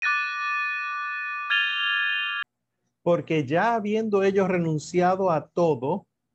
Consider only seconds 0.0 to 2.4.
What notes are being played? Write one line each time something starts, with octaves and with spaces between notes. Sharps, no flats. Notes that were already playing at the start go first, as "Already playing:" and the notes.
D6 F#6 A6 A#6 D#7
F6 G#6 A6 D#7 F7 G7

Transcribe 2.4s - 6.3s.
porque ya habiendo ellos renunciado a todo